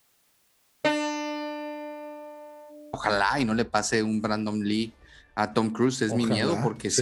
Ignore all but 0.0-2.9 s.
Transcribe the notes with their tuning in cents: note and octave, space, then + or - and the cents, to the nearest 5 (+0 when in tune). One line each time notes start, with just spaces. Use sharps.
D4 +25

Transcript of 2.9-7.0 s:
Ojalá y no le pase un Brandon Lee a Tom Cruise, es mi miedo, porque sí.